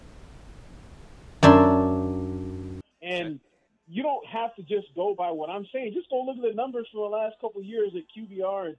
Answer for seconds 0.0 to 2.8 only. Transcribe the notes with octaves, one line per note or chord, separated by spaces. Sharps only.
F#2 D4 E5 C6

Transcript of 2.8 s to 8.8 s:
and you don't have to just go by what I'm saying. Just go look at the numbers for the last couple of years at QBR and